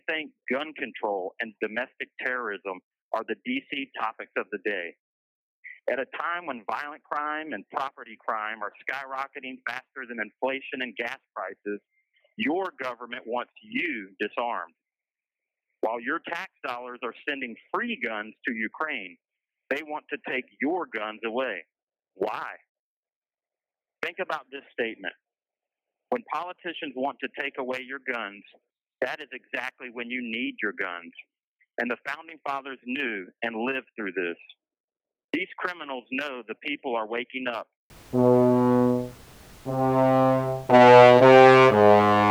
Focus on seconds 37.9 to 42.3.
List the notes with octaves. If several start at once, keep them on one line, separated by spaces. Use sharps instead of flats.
B2
C3
B2
C3
G#2